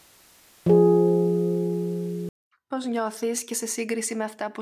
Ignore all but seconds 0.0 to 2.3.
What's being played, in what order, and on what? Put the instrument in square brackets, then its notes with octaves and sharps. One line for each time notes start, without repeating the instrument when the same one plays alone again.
[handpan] F3 G#4